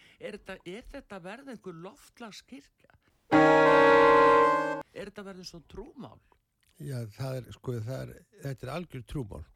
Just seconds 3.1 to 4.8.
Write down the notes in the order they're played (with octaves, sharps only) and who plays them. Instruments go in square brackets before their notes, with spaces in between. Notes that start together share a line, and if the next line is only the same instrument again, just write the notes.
[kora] D#3 [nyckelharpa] C#4 [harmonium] A#4 [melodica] G#5
[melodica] D4 C5 C6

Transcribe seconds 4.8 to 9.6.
Er þetta verð eins og trúmál? Já, það er, sko, það er, þetta er algjör trúmál.